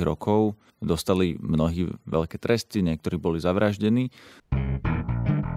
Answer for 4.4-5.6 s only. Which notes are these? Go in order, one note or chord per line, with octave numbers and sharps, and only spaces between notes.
C2 C#3
D#1 E2 A2 D#3
A#1
D3 G3 G#3
E1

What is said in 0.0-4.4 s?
rokov dostali mnohí veľké tresty, niektorí boli zavraždení.